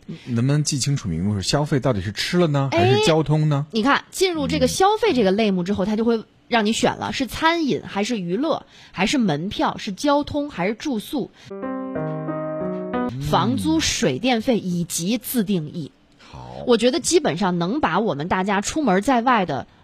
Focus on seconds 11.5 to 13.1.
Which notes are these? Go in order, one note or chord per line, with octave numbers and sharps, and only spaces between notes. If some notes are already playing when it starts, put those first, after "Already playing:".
Already playing: G3
C4
D#3
D#4
F#3
B3